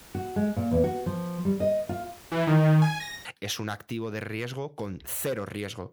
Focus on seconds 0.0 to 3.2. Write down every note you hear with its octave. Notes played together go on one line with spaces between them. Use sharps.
F#4
G#3
A#2
E2
F#4
F3
G3
D#5
F4
E3
D#3
G#5
A#6